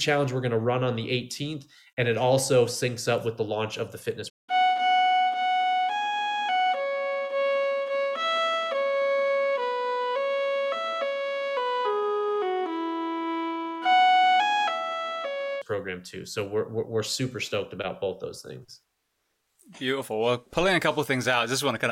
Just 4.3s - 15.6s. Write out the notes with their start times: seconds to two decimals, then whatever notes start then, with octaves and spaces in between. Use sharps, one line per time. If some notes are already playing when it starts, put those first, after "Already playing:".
4.51 F#5
4.79 F#5
5.35 F#5
5.92 G#5
6.49 F#5
6.77 C#5
7.33 C#5
7.89 C#5
8.18 E5
8.74 C#5
9.60 B4
10.16 C#5
10.72 E5
11.01 C#5
11.57 B4
11.86 G#4
12.42 F#4
12.70 E4
13.84 F#5
14.40 G#5
14.68 E5
15.24 C#5